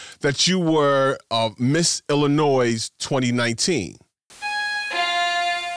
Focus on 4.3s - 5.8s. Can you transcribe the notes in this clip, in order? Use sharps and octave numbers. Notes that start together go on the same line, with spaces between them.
G#5
F4 F5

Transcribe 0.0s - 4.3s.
that you were uh, Miss Illinois 2019,